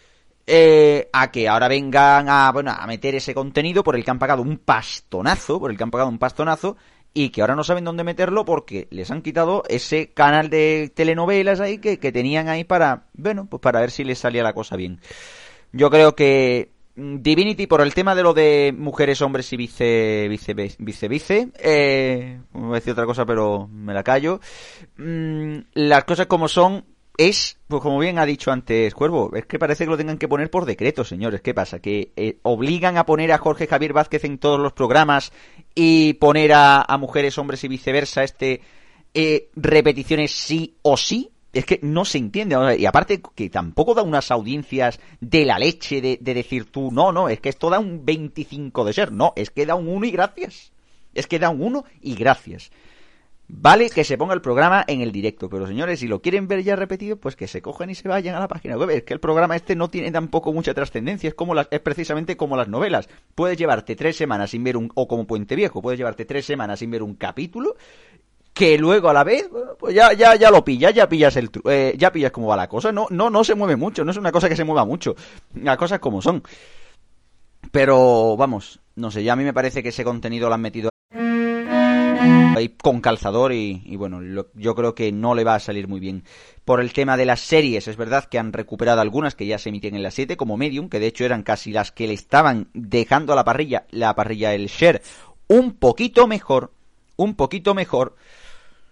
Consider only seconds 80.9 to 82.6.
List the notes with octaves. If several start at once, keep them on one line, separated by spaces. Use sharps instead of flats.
A#3
B3 D#4
E3 B3